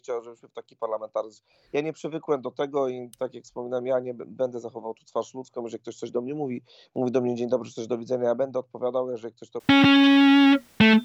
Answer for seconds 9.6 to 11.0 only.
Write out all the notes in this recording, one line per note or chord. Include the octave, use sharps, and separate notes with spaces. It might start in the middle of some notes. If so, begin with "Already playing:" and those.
C#4
C#4
A3